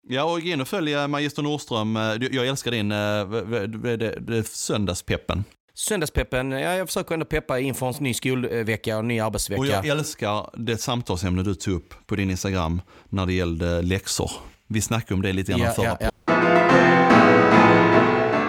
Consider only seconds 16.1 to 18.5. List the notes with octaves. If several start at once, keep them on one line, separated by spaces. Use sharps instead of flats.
G#2 F3 B3 E4 E5
F4 F5
E4 E5
C2 C3 F3 B3 C4 C5
B1 A2 G#3 B3
A1 A2 F3 G#3 B3 B4
C2 B2 A3
D3 A3